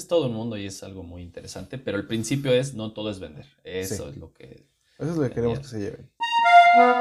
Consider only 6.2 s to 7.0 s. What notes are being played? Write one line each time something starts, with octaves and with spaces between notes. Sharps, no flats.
A#5
F5
B3